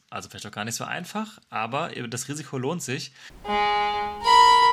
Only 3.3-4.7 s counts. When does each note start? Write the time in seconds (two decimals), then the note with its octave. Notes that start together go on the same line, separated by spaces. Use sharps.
3.46 G#3
4.22 A#4 B5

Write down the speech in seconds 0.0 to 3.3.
also vielleicht auch gar nicht so einfach, aber das Risiko lohnt sich,